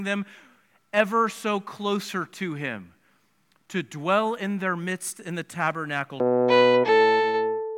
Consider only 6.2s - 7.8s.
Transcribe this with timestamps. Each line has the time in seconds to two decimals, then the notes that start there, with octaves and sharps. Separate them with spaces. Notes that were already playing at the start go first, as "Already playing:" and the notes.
Already playing: B2
6.49 B4
6.85 A2 A4
7.22 A2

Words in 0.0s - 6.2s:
them ever so closer to Him to dwell in their midst in the tabernacle,